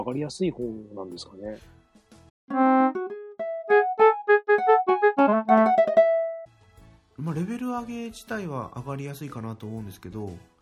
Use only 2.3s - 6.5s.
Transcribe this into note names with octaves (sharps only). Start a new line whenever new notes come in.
C4 C#4
D#4
D#4
F#4
G#4
E5
G#4 F#5
A4 G#5
G#4
G#4
F#5
A4
F#4 G#5
G#4
C#4 A5
G#3
A3
A3 F#5
E5
F#5
E5
D#5
E5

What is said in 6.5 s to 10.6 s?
まあ、レベル上げ自体は上がりやすいかなと思うんですけど、